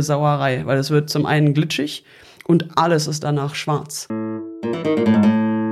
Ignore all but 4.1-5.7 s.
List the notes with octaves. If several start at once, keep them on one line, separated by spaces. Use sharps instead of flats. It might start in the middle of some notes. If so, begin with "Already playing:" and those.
Already playing: A2
A#2
E3
D#3
A#2
A2
G#2
A2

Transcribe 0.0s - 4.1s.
Sauerei, weil es wird zum einen glitschig und alles ist danach schwarz.